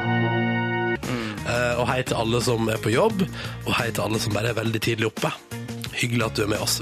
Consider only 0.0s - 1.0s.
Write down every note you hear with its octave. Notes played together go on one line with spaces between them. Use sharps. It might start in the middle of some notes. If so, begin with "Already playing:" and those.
Already playing: A#2 F3 F#5 A#5
A#2